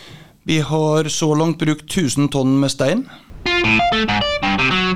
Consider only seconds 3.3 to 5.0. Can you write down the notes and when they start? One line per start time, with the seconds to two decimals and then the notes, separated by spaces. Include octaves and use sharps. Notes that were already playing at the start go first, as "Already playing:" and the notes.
3.46 F4
3.64 A2
3.79 F5
3.92 A3
4.08 G#2
4.22 D5
4.43 G2
4.59 C3
4.71 F#3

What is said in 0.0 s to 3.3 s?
Vi har så langt brukt 1000 tonn med stein.